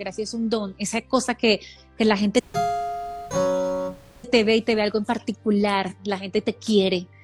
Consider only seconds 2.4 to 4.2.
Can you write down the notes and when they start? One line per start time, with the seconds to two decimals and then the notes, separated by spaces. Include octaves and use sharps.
2.54 G#4 F5
3.31 F#3 C#4 B4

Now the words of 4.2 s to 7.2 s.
te ve y te ve algo en particular, la gente te quiere.